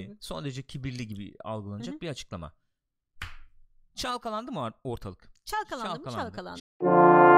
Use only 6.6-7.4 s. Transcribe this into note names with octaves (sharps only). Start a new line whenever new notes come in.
F2 D3 F3 F4